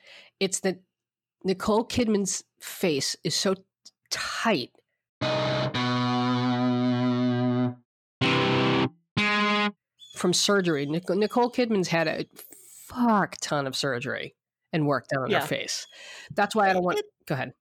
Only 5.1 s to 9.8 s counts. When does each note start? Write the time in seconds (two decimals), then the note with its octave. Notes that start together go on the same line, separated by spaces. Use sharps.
5.22 C2 D#4
5.75 B2
8.22 C3 E3
9.17 G#3